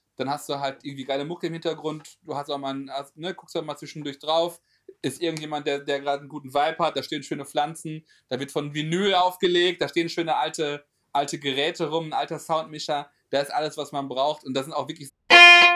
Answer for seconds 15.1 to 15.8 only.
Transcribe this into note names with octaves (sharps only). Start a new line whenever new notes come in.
F4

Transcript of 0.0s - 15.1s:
Dann hast du halt irgendwie geile Mucke im Hintergrund. Du hast auch mal, ein, hast, ne, guckst auch mal zwischendurch drauf. Ist irgendjemand, der, der gerade einen guten Vibe hat. Da stehen schöne Pflanzen. Da wird von Vinyl aufgelegt. Da stehen schöne alte, alte Geräte rum, ein alter Soundmischer. Da ist alles, was man braucht. Und das sind auch wirklich